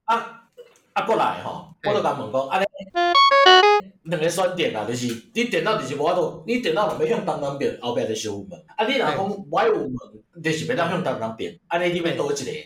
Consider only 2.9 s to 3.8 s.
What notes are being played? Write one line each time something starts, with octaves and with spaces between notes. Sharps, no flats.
F4
C#6
C#5
F#4
G#4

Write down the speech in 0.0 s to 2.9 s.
啊啊，过来吼，我就甲问讲，安尼